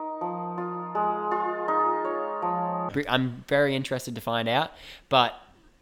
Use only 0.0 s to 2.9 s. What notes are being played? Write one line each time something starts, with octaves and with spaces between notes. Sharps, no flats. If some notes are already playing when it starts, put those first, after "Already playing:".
Already playing: D#4 A#4
F3
F4
G#3
F4
D#4
C#5
F3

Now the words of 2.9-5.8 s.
br- I'm very interested to find out. But